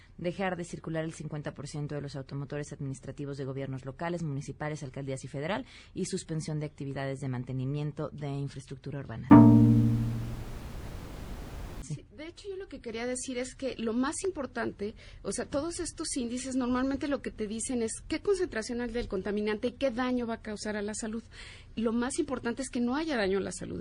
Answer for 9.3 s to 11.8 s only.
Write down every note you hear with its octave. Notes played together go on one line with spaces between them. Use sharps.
A#2 A3 A#3 D4